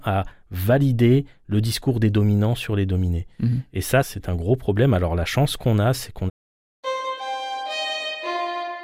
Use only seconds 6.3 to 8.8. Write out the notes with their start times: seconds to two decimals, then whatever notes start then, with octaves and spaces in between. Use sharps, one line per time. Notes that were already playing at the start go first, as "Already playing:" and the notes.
6.85 C5
7.19 G5
7.69 D#5
8.23 F4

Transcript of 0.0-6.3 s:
à valider le discours des dominants sur les dominés. Mhm. Et ça, c'est un gros problème. Alors la chance qu'on a, c'est qu'on